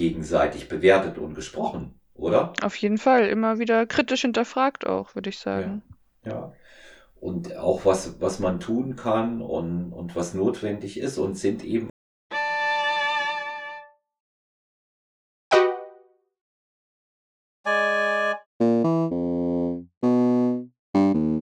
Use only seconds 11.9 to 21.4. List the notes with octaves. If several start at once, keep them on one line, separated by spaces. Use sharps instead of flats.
D5 A5
F#4 G4 B4 D#5 F#5 G5
G#3 D5 G#5
A#2
E3
F2
B2
G2
D#2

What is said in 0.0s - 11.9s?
gegenseitig bewertet und gesprochen, oder? Auf jeden Fall, immer wieder kritisch hinterfragt auch, würde ich sagen. Ja. ja und auch was, was man tun kann und, und was notwendig ist und sind eben